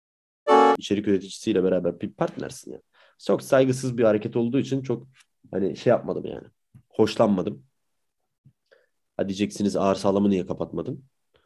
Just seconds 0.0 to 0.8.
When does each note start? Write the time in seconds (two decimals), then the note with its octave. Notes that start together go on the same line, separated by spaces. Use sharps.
0.47 A#3 C#4 F#4 A4 D5